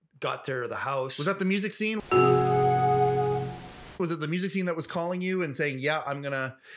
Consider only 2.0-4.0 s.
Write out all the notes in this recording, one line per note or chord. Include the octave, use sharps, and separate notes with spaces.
G#2 C3 F3 F#4 G#4 F#5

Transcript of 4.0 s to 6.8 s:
Was it the music scene that was calling you and saying, "Yeah, I'm gonna"?